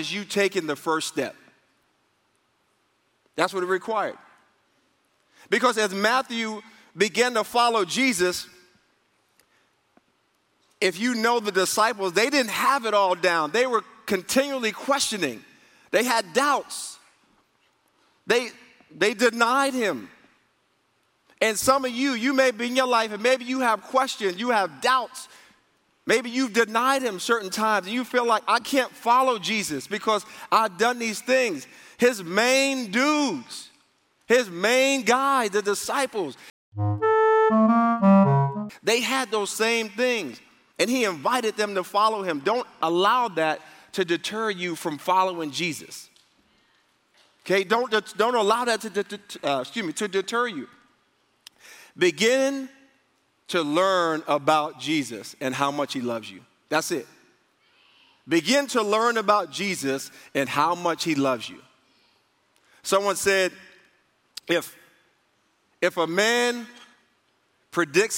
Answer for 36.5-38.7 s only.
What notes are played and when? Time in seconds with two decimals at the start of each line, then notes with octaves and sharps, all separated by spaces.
36.75 G#2
37.02 A4
37.51 A3
37.68 A#3
38.02 G3
38.25 C#3
38.55 G#3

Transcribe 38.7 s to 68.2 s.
they had those same things. And he invited them to follow him. Don't allow that to deter you from following Jesus. Okay, don't, don't allow that to, uh, excuse me, to deter you. Begin to learn about Jesus and how much he loves you. That's it. Begin to learn about Jesus and how much he loves you. Someone said, if, if a man predicts